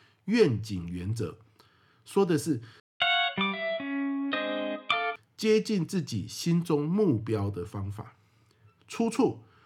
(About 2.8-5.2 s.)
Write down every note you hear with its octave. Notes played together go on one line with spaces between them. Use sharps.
C#5 F5 F#5
G3 D6
E5
C#4
G#3 C4 D4 C5 D#5
A4 F5 D6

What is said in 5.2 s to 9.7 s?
接近自己心中目标的方法。出处：